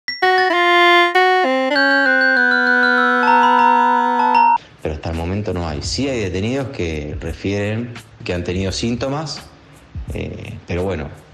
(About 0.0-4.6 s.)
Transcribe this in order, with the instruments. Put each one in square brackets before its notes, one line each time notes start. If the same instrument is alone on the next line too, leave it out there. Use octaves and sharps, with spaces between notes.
[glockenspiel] B6
[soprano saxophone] F#4 [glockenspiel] A#6
[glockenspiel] A6
[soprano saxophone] E4
F4
F#4
C4
D4
[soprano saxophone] C#4 [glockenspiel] G6
[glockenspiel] G6
[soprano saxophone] C4 [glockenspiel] F#6
[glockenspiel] G6
[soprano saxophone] B3 [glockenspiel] F#6
[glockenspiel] F6
F#6
F6
E6
A5
A#5
B5
A#5
A5
A#5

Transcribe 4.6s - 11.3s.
pero hasta el momento no hay. Sí hay detenidos que refieren que han tenido síntomas, eh, pero bueno,